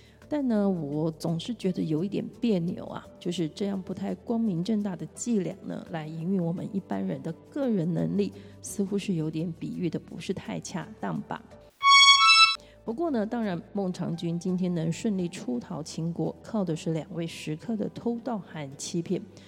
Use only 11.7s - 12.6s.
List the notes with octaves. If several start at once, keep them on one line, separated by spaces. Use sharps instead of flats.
C#6
E6